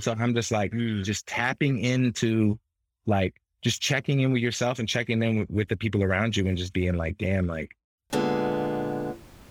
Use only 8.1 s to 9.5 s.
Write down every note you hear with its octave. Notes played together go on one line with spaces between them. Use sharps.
A#2 D3 G#3 B3